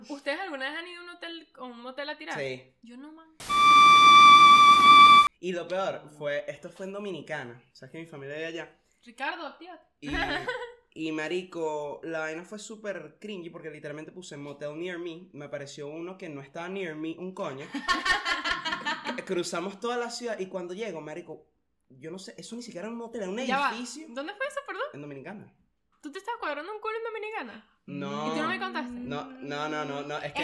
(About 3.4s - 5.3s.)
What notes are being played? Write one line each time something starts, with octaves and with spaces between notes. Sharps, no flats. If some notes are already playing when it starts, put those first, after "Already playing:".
D6
D6